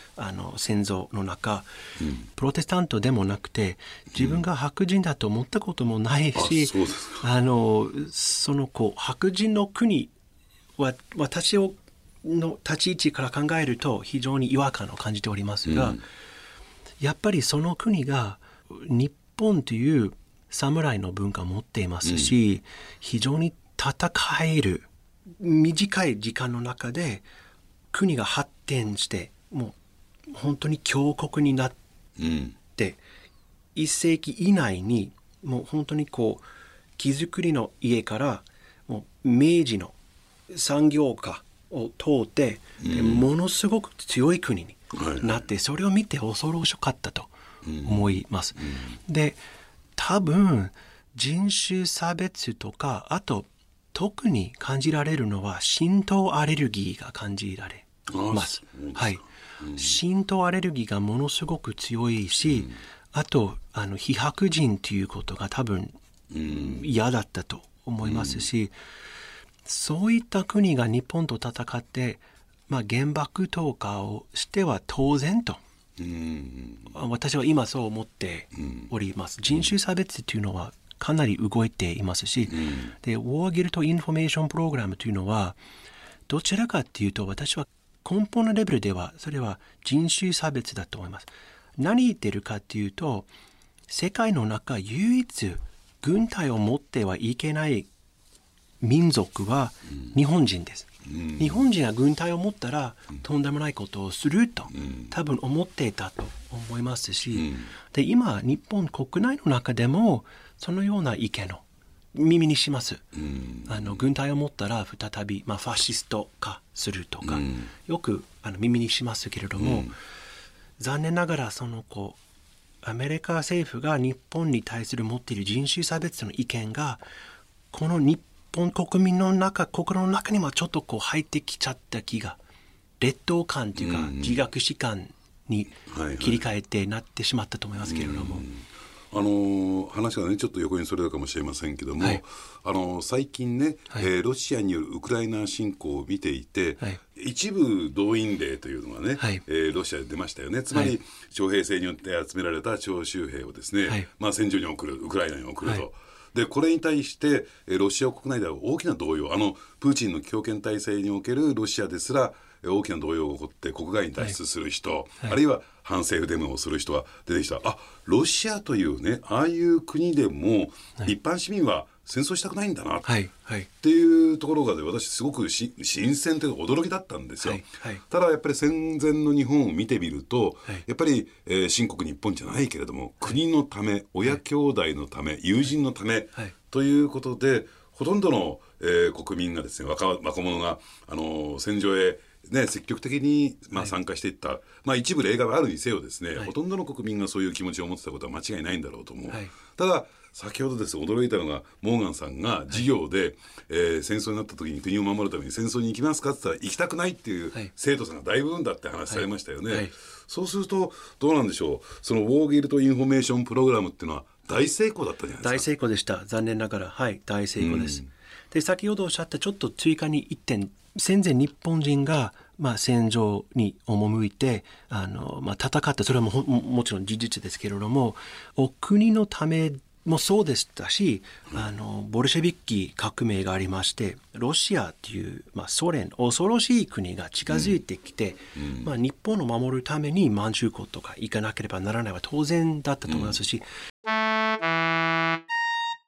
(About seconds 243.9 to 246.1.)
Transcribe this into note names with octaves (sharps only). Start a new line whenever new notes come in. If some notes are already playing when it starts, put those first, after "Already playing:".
A3
E3
A#5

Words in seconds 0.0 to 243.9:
あの先祖の中、うん、プロテスタントでもなくて自分が白人だと思ったこともないし、あのそのこう白人の国は私をの立ち位置から考えると非常に違和感を感じておりますが、うん、やっぱりその国が日本という侍の文化を持っていますし、うん、非常に戦える短い時間の中で国が発展してもう本当に強国になって、うん、一世紀以内にもう本当にこう木造りの家からもう明治の産業化を通って、うん、ものすごく強い国になって、はい、それを見て恐ろしかったと思います。うん、で多分人種差別とかあと特に感じられるのは浸透アレルギーが感じられます。はい、浸透アレルギーがものすごく強いし、あとあの非白人ということが多分嫌だったと思いますし、そういった国が日本と戦って、まあ、原爆投下をしては当然と。私は今そう思っております。人種差別というのはかなり動いていますし、で、ウォーギルトインフォメーションプログラムというのは、どちらかというと私は根本のレベルではそれは人種差別だと思います。何言ってるかというと、世界の中唯一軍隊を持ってはいけない民族は日本人です。日本人は軍隊を持ったらとんでもないことをすると多分思っていたと思いますし、で今日本国内の中でもそのような意見を耳にします。あの軍隊を持ったら再び、まあ、ファシスト化するとか、よくあの耳にしますけれども、残念ながらそのこうアメリカ政府が日本に対する持っている人種差別の意見がこの日本国民の中、心の中にもちょっとこう入ってきちゃった気が、劣等感というか、自虐史観に切り替えてなってしまったと思いますけれども。あの話がね、ちょっと横にそれるかもしれませんけども、はい、あの最近ね、はい、えー、ロシアによるウクライナ侵攻を見ていて、はい、一部動員令というのがね、はい、えー、ロシアで出ましたよね。つまり、徴兵制によって集められた徴集兵をですね、まあ戦場に送る、ウクライナに送ると。で、これに対して、ロシア国内では大きな動揺、あの、プーチンの強権体制におけるロシアですら、大きな動揺が起こって国外に脱出する人、はいはい、あるいは反政府デモをする人が出てきた。あ、ロシアというね、ああいう国でも、一般市民は戦争したくないんだな、はいはい、っていうところがで、私すごくし新鮮というか驚きだったんですよ、はいはい、ただやっぱり戦前の日本を見てみると、はい、やっぱり、えー、新国日本じゃないけれども、国のため、親兄弟のため、友人のため、ということで、ほとんどの、えー、国民がですね、若若者が、あのー、戦場へね、積極的に、まあ、参加していった、はい、まあ、一部例外はあるにせよですね、はい、ほとんどの国民がそういう気持ちを持ってたことは間違いないんだろうと思う。はい、ただ、先ほどです驚いたのが、モーガンさんが授業で、はい、えー、戦争になった時に国を守るために戦争に行きますかって言ったら行きたくないっていう生徒さんが大部分だって話されましたよね。そうすると、どうなんでしょう？そのウォーギルトインフォメーションプログラムっていうのは大成功だったじゃないですか。大成功でした。残念ながら。はい、大成功です。で、先ほどおっしゃったちょっと追加に1点、戦前日本人がまあ、戦場に赴いて、あの、まあ、戦った、それはももちろん事実ですけれども、お国のためもそうでしたし、あの、ボルシェビッキ革命がありまして、ロシアっていう、まあ、ソ連、恐ろしい国が近づいてきて、うん、まあ、日本を守るために満州国とか行かなければならないは当然だったと思いますし、うん、